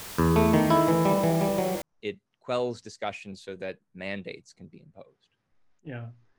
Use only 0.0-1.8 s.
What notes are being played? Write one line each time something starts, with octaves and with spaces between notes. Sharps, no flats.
E2
A3
D#3
E4
E3
G3
E3
G3
F#3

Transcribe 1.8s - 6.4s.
it quells discussion so that mandates can be imposed. Yeah.